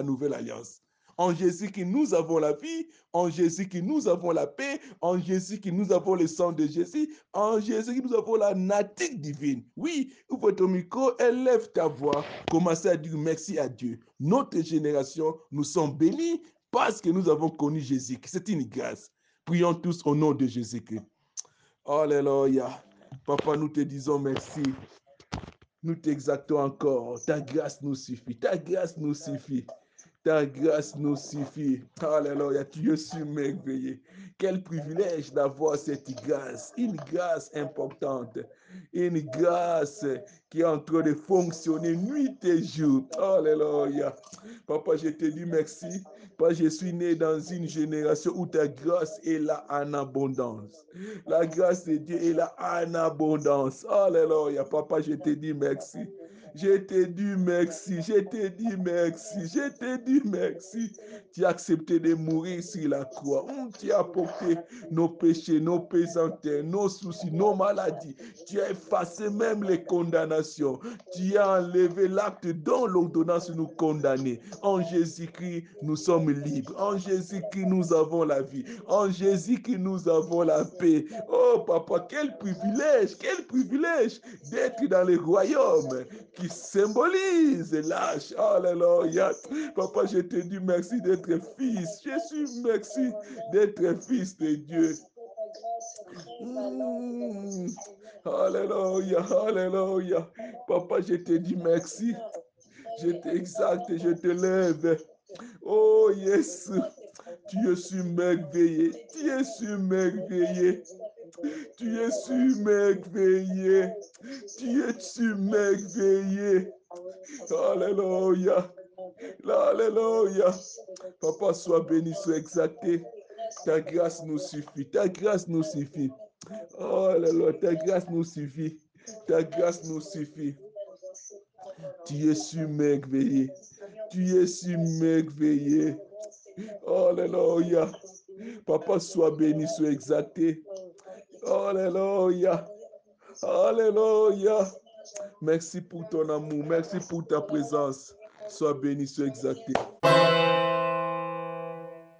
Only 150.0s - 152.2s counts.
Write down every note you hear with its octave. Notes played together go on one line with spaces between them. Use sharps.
E3 C5 E5